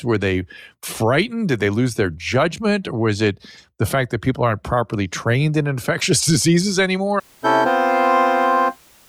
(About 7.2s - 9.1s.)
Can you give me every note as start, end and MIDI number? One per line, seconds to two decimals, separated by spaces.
7.44 7.64 48
7.44 7.64 61
7.44 7.64 64
7.44 7.64 69
7.44 7.64 91
7.65 8.68 59
7.65 8.68 60
7.65 8.68 65
7.65 8.68 72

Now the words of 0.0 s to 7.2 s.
Were they frightened? Did they lose their judgment, or was it the fact that people aren't properly trained in infectious diseases anymore?